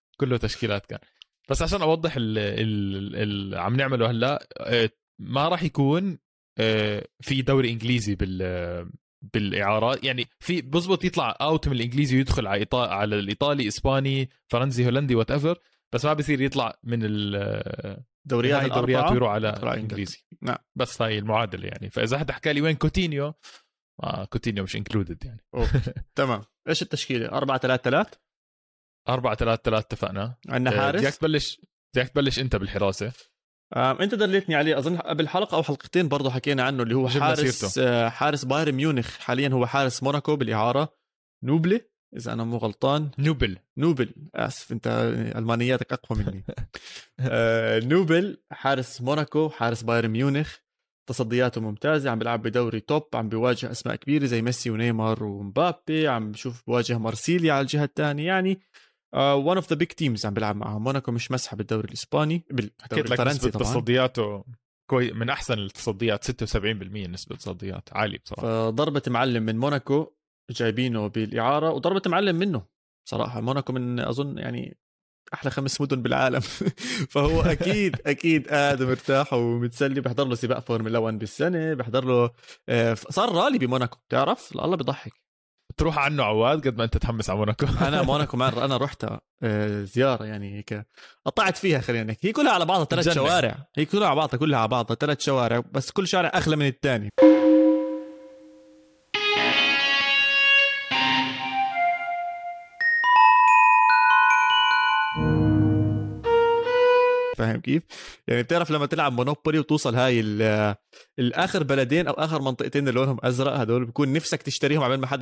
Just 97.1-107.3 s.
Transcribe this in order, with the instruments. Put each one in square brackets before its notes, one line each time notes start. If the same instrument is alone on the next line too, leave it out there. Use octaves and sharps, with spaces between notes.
[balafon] D#4 C5
[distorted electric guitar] G#4
B1
C#4
C#5
C4 A#5
[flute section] G5
F5
[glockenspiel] A#6
B5
A5
D#7
F#6
C6
D7
F#7
F#6
[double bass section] C#2 G#2 B2 D#3 A#3
[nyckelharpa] A#4
B4